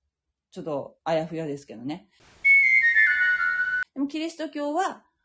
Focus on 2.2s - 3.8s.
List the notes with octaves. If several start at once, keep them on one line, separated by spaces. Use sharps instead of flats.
C#7
C7
A#6
A6
F#6
F#6
F6
F#6